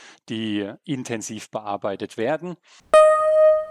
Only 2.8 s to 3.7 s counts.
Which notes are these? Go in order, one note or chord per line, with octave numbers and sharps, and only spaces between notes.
D#5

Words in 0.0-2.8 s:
die intensiv bearbeitet werden.